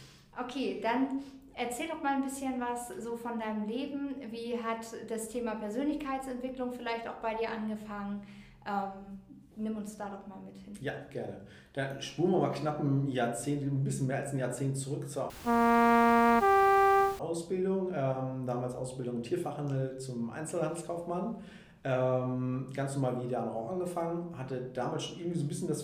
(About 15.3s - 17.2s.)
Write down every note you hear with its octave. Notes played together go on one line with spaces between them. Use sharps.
A#3
G4